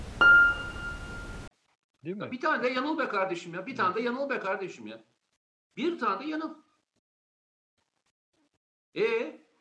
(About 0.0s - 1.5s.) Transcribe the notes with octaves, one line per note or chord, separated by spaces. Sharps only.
F6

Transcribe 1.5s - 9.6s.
Değil mi? ya bir tane de yanıl be kardeşim ya. Bir tane de yanıl be kardeşim ya. Bir tane de yanıl. E